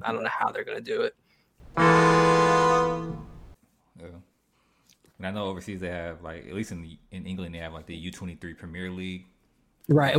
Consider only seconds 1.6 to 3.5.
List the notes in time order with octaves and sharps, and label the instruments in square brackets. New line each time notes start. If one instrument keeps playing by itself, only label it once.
[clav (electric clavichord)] E3 A#3 A4 [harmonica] G#3 B3 F4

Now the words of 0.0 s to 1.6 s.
I don't know how they're going to do it.